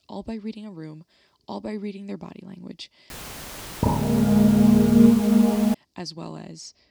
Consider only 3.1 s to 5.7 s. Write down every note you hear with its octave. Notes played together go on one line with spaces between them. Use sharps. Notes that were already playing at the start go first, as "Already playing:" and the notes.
D1 G#3 A#3